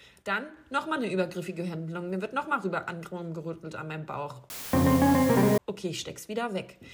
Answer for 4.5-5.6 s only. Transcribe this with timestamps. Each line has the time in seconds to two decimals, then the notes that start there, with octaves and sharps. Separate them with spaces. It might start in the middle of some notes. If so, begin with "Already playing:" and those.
4.73 F2 C#3 C4
4.86 C4
5.02 C#4
5.15 C4
5.29 C3 A#3
5.37 G3
5.43 G#3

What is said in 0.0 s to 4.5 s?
Dann nochmal eine übergriffige Handlung. Mir wird nochmal rüber rumgerüttelt an meinem Bauch.